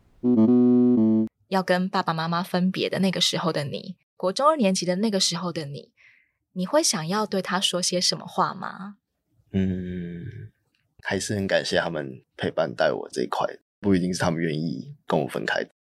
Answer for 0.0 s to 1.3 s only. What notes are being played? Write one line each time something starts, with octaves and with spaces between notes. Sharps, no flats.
B2
A2
B2
A2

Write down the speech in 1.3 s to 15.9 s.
要跟爸爸妈妈分别的那个时候的你，国中二年级的那个时候的你，你会想要对他说些什么话吗？嗯，还是很感谢他们陪伴带我这一块，不一定是他们愿意跟我分开，